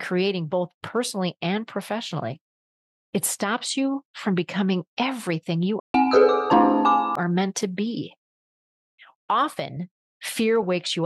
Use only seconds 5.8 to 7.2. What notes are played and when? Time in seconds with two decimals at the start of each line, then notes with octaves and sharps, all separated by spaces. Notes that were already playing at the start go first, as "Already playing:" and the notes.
5.94 C4 F#5 G#5
6.11 G#4 A4 B4 D#6 E6
6.29 D6
6.50 A3 D4 E4 C5 A5
6.85 G#5 D6